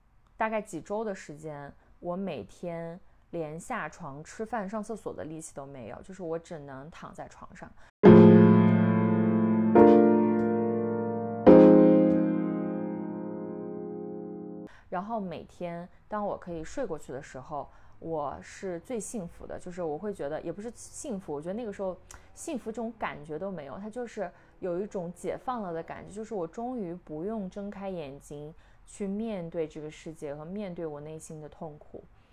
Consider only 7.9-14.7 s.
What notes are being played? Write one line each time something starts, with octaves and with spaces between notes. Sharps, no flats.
A2 F3 G#3
A3 D4 F4 A#4
F3 G#3 C4 D#4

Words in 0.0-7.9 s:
大概几周的时间，我每天。连下床吃饭、上厕所的力气都没有，就是我只能躺在床上。